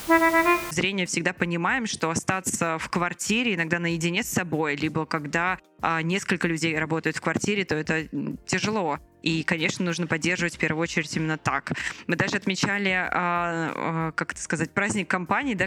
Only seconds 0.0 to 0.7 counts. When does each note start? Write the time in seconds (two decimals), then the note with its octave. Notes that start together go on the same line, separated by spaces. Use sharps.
0.08 E4
0.20 E4
0.32 E4
0.44 F4